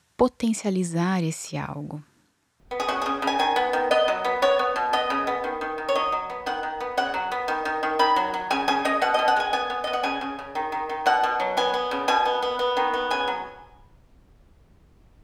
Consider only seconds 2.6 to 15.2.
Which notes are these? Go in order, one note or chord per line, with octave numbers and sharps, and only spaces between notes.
B3
G#4
C#3 F#4
G#4
C#3
C#3
G#5
D#3 G#5
B3
D#3
B3 D#5
F#3
B3
B3 C#5
B3
B2
B3 D#5
C#3
B3
D#3
D#3
D#3
C#5
F#3 D#5
F#3
B3
D#3 F#5
D#3
B3
C#3 F#5
F#3
B3
D#3
D#3
D#3
D#3 B5
F#3
F#3
C#3 G#5
C#3 G#5
C#3 D#5
B2 F#5
D#5
B2
F#5
G#3 G#5
B3 G#5
B3
B3 D#5
F#5
C#3 G#5
C#3
C#3
D#3
D#3
D#3
B2 F#5
B2
F#3
B3 G#5
B3
C#3
B2 G#5
B3
B3
B3
D#3
B3
C#3 G#5
F#3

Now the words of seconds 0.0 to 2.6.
potencializar esse algo.